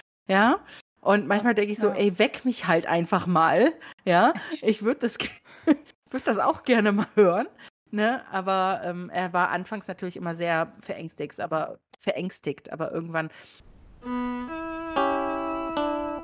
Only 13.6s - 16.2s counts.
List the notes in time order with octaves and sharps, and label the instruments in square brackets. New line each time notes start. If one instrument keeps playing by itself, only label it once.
[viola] B3
E4
[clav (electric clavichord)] C#4 G4
D4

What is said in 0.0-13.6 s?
ja. Und manchmal denke ich so, ey, weck mich halt einfach mal, ja. Ich würde das, würde das auch gerne mal hören. Ne, aber ähm, er war anfangs natürlich immer sehr verängstigt, aber verängstigt, aber irgendwann